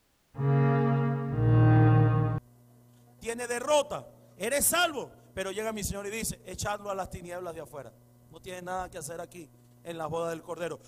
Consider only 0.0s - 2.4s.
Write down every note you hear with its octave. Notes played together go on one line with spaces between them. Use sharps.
C#3 A#3
A#1 D#3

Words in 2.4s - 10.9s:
Tiene derrota. Eres salvo. Pero llega mi Señor y dice, echadlo a las tinieblas de afuera. No tiene nada que hacer aquí en la boda del Cordero.